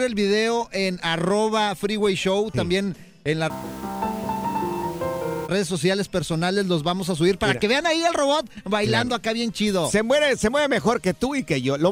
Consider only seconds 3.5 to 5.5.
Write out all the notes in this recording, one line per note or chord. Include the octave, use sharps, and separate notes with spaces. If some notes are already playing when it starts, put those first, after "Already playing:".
Already playing: C2 C3
C2
G3
A3 A5
C3
A5
D2 A#5
A5
F3
E2 A#5
C3 C5
E2 A#4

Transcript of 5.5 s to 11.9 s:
redes sociales personales los vamos a subir para Mira. que vean ahí al robot bailando acá bien chido. Se mueve, se mueve mejor que tú y que yo. Lo